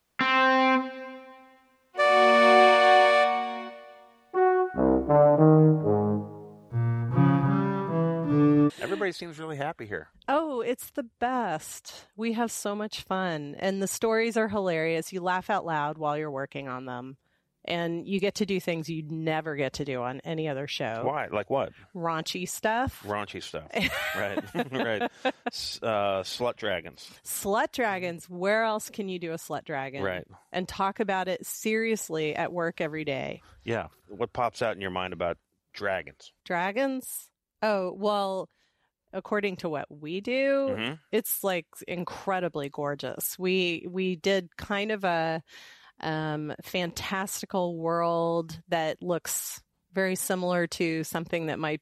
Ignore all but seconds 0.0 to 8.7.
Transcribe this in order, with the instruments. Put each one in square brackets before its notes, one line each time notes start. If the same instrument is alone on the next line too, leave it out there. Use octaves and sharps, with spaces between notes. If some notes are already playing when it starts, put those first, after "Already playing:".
[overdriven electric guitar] C4
[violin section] A#3 F#4 [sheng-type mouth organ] D5
[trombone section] F#4
C2
D3
D#3
G#2
[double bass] A#2
C#3 F3
G3
E3
D3 D4